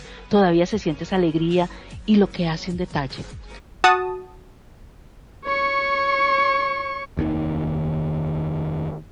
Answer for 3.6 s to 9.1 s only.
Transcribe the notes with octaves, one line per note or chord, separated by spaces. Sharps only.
F#4 A5 D#6
C#5 C#6
F1 D#2 B2 D#3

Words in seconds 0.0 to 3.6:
todavía se siente esa alegría y lo que hace un detalle.